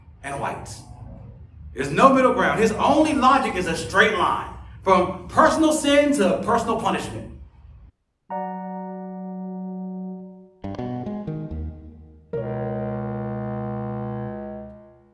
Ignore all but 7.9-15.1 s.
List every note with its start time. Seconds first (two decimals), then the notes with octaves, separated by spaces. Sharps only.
8.30 F#3 D5 F#5 A#5
10.64 G2
10.79 B2
11.06 G#3
11.27 D#3
11.51 D#2
12.33 C#2 B2 A#4 C#5